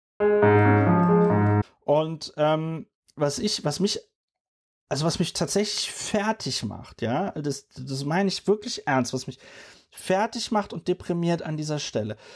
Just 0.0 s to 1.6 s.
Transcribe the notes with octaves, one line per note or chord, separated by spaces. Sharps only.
G#3
G#2
C#4
F3
G#3
G#2